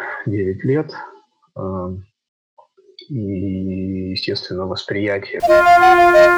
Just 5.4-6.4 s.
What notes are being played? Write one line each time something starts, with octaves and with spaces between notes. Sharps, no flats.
F5
F4 D#5
F5
F#5
F5
D#5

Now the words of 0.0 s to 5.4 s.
9 лет, э, и, естественно, восприятие